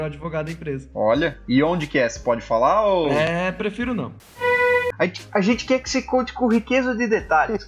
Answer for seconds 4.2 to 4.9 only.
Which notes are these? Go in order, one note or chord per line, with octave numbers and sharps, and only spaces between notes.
B4